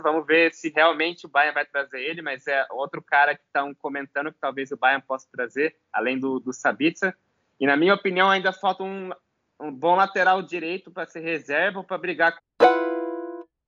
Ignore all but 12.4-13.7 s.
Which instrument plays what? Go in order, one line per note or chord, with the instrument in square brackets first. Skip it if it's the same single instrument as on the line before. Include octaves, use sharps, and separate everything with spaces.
[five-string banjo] E4 F4 B4 E5 F#5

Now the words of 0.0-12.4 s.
Vamos ver se realmente o Bayern vai trazer ele, mas é outro cara que estão comentando que talvez o Bayern possa trazer, além do, do Sabitzer. E na minha opinião, ainda falta um, um bom lateral direito para ser reserva ou para brigar